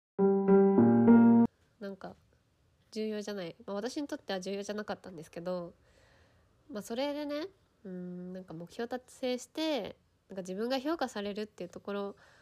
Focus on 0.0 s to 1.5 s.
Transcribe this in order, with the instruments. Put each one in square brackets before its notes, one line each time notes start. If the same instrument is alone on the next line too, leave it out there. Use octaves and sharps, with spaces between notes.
[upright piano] G3
G3
A#2
A#3